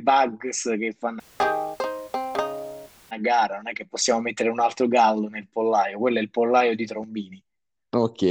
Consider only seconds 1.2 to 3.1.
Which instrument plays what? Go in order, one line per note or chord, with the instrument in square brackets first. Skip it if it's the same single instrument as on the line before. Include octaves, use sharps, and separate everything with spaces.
[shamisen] D#3 G4 G#4
D#4 C5
C4
C#3 D#4